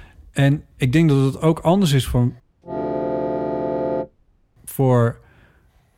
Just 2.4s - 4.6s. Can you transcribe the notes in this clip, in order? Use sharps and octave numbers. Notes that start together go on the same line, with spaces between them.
D2 C3 F3